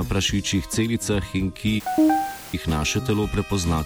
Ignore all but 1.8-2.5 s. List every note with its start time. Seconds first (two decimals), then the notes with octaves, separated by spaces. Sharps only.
1.86 F#5
1.98 D#4
2.09 G5